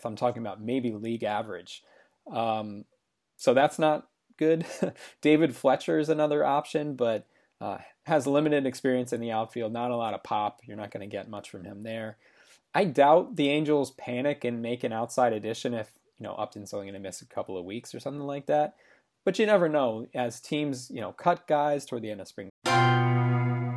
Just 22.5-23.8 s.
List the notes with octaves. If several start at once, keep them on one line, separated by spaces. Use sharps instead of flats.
B2 F4 G5 C6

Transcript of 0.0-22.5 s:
I'm talking about maybe league average. Um, so that's not good. David Fletcher is another option, but uh, has limited experience in the outfield, not a lot of pop. You're not going to get much from him there. I doubt the Angels panic and make an outside addition if you know Upton's only going to miss a couple of weeks or something like that. But you never know as teams you know cut guys toward the end of spring